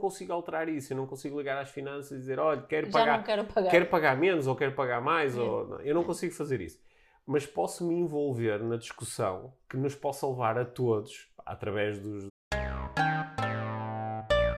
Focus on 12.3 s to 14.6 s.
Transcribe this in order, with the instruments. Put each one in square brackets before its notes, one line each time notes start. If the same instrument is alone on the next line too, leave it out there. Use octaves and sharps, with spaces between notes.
[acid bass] C2 [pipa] G#3
[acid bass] D#3 [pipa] C#4 G5
[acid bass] A2 [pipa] G3 C4
[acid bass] A#1 [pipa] D5